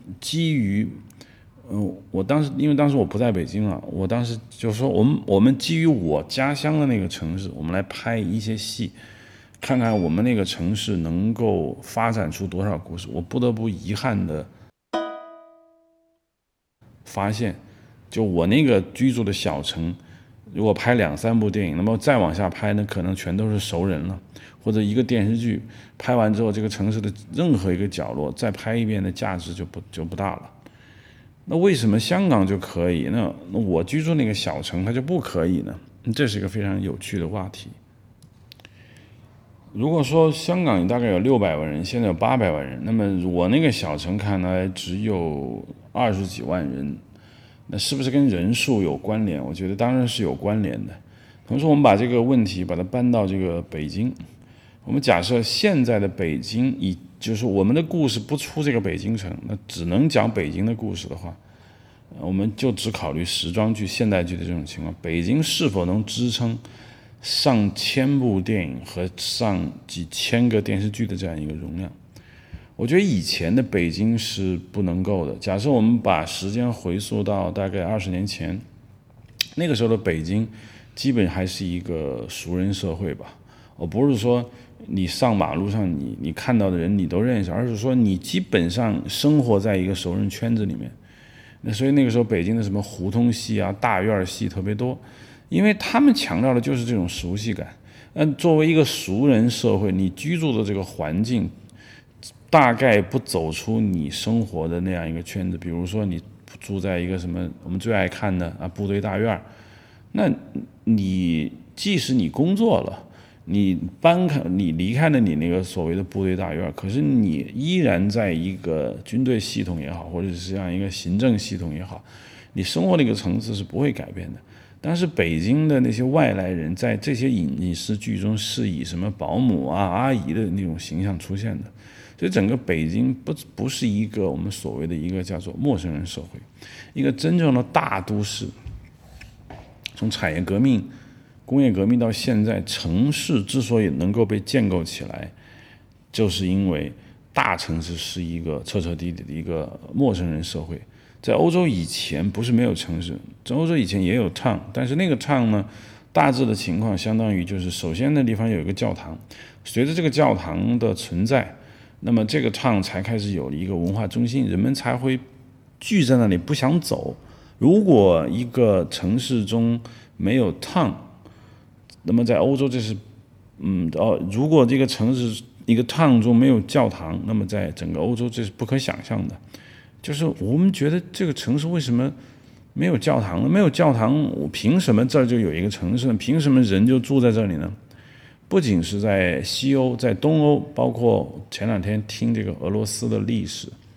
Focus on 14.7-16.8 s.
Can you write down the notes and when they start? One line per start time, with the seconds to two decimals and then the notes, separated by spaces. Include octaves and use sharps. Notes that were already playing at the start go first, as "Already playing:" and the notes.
14.93 E4 D#5 F#5